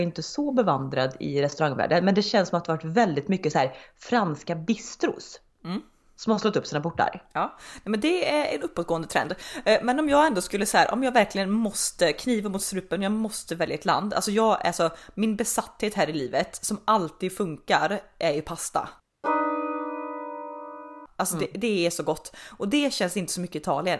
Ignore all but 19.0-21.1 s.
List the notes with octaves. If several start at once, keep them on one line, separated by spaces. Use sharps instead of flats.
D4 D#4 B4 D#5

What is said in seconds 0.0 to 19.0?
är inte så bevandrad i restaurangvärlden. Men det känns som att det har varit väldigt mycket så här franska bistros. Som har slått upp sina portar. Ja, men det är en uppåtgående trend. Eh, Men om jag ändå skulle säga, om jag verkligen måste kniva mot strupen, jag måste välja ett land. Alltså jag, alltså min besatthet här i livet som alltid funkar är ju pasta.